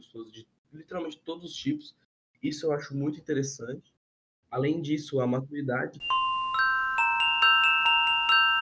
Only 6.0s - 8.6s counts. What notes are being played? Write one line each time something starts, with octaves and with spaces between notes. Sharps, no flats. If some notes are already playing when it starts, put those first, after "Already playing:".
Already playing: F7
C6
E6 G6
A#5 E7
F7
E6 G6 F7
E7
A#5 F7
F7
E6 G6 F7